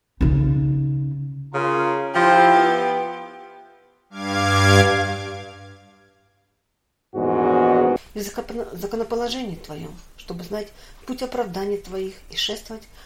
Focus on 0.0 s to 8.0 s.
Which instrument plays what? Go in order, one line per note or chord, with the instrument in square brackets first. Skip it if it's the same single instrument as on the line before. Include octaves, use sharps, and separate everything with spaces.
[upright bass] C#3 D#4
[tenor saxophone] C#3 [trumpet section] F4 A#4 A#5
[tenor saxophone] F3 [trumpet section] E4 F4 [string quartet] G4
[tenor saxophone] B3
[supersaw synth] G2 F5 D6 G#6
[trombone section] A#1 E2 G#2 B3 F#4